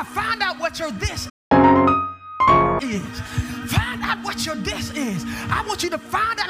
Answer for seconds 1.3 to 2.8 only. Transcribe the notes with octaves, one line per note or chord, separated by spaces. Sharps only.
F#2 C#3 F#3 C4 G#5
A#5
C6
D#6
C6
F#1 F#2 C#3 F3 C#6